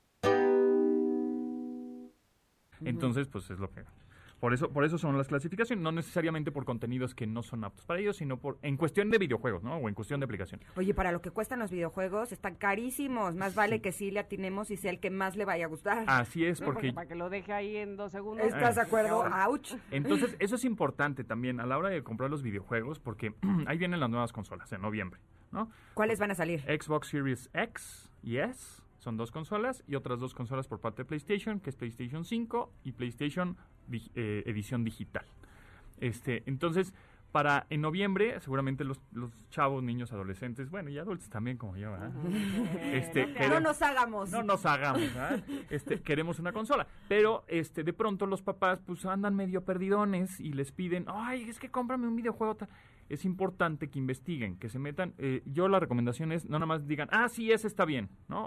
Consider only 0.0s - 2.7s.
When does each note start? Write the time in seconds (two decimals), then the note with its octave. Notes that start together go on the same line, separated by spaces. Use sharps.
0.23 B3 D#4 G4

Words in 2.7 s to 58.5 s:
Entonces, pues es lo que... Por eso, por eso son las clasificaciones, no necesariamente por contenidos que no son aptos para ellos, sino por en cuestión de videojuegos, ¿no? O en cuestión de aplicación. Oye, para lo que cuestan los videojuegos, están carísimos. Más vale que sí le atinemos y sea el que más le vaya a gustar. Así es, No, porque Para que lo deje ahí en dos segundos. ¿Estás de acuerdo? Ah, ¡Auch! Entonces, eso es importante también a la hora de comprar los videojuegos, porque ahí vienen las nuevas consolas en noviembre, ¿no? ¿Cuáles van a salir? Xbox Series X y S son dos consolas y otras dos consolas por parte de PlayStation, que es PlayStation 5 y PlayStation eh, edición digital. Este, entonces, para en noviembre, seguramente los, los chavos, niños, adolescentes, bueno, y adultos también como yo, ¿verdad? Este, No queremos- nos hagamos. no nos hagamos, ¿verdad? Este, queremos una consola. Pero este, de pronto los papás pues andan medio perdidones y les piden, ay, es que cómprame un videojuego. tal". Es importante que investiguen, que se metan. eh, yo la recomendación es no nada más digan, ah, sí, ese está bien, ¿no?